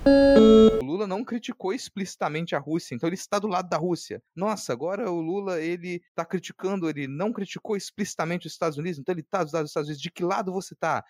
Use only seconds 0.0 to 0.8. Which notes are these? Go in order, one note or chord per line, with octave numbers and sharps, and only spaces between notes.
C#4 C#5
A3 A4